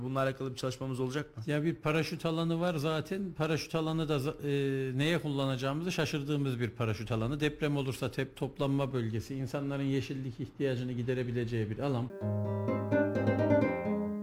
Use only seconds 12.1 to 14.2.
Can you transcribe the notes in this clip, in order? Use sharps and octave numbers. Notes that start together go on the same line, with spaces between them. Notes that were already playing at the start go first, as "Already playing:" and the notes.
Already playing: G3
G#2
G3
G#2 C4
G3 D4
G#2 C4
C4
G3 D#4
D4
F2 C4
G#3